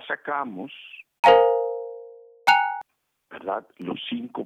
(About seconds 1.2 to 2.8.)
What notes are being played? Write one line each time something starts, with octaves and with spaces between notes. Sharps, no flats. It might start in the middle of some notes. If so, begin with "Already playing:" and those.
A#4 C5 F5 G#5 A#5
G5 G#5 A#5 F#6 C#7 F7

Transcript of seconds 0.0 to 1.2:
sacamos,